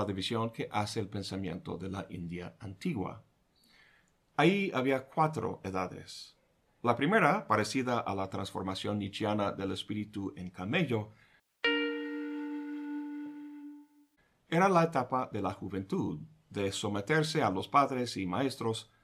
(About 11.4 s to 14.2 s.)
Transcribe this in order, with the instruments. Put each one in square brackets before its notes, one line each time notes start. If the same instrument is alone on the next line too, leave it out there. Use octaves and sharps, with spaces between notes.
[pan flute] D4 [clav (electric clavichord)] A#4